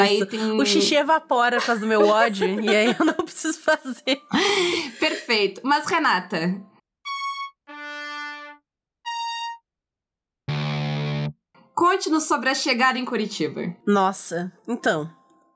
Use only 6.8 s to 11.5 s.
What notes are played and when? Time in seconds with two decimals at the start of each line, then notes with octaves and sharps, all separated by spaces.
7.05 C#6
7.69 D4
9.06 A#5
10.48 D2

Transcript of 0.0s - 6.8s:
Aí tem- O xixi evapora por causa do meu ódio. e aí eu não preciso fazer. Perfeito. Mas, Renata,